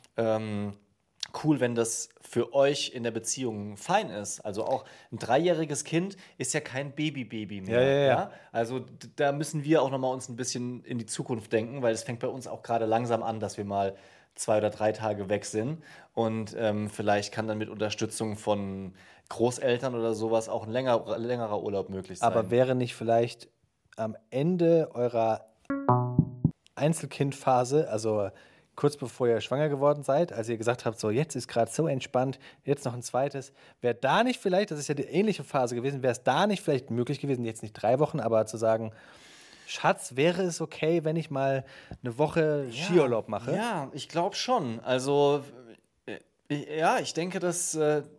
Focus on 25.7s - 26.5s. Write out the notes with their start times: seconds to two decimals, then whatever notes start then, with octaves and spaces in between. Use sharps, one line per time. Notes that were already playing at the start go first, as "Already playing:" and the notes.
Already playing: C#4
25.89 B2